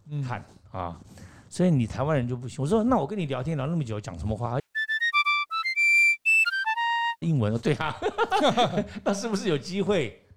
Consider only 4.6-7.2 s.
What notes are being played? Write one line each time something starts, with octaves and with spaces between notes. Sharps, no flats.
A6
A6
A#6
D6
D6
E6
C7
D7
E7
F6
G6
A5
A#5